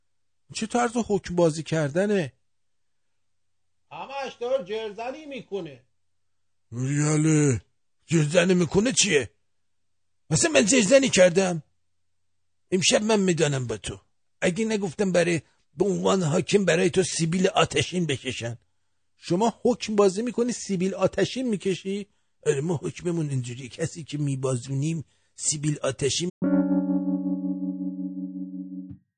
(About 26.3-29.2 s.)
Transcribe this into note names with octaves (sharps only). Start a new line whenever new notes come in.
F#3 C#4 D4